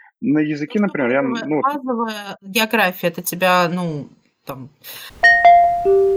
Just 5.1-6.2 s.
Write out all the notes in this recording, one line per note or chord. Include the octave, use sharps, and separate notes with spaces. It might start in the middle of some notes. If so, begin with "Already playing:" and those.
F5 A#6
F5
F5
G4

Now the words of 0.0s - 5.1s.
На языки, ну, например, я... Ну, базовая география, это тебя, ну, там,